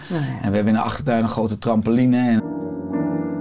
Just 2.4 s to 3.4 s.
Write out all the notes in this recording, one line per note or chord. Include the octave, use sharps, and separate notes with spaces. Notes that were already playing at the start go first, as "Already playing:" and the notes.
Already playing: F#2 E3 A#3 D4
F#2
E3 A#3 D4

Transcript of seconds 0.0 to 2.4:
Ja. En we hebben in de achtertuin een grote trampoline. En